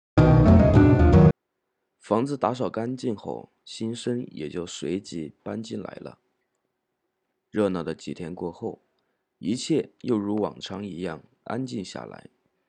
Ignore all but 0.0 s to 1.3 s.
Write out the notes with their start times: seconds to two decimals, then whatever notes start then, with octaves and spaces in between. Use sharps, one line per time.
0.18 B1 B2 D#3
0.45 F2 B2 F#3 A3
0.59 C#2 G#3
0.74 G#2 B2 D4
0.99 D#2 F3
1.12 C#2 F#2 D#3 F#3